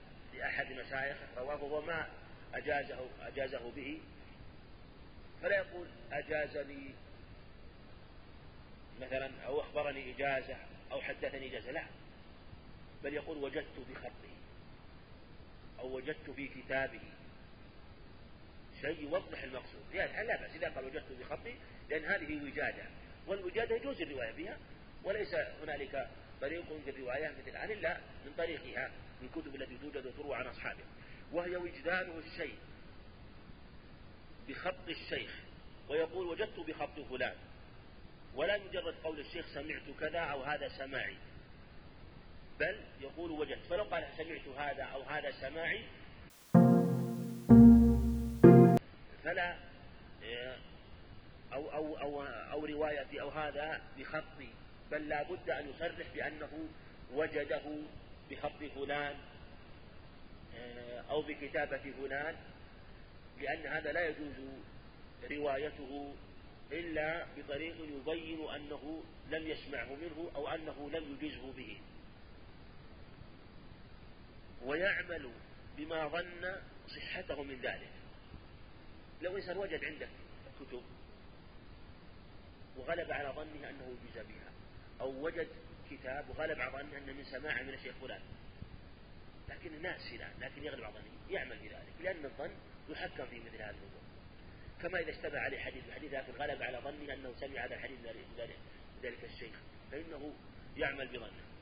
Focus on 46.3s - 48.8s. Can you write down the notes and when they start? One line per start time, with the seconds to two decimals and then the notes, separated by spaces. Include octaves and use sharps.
46.54 C3 F3 A#3
47.49 C2 A#2 A#3
48.44 C3 F3 A#3 F4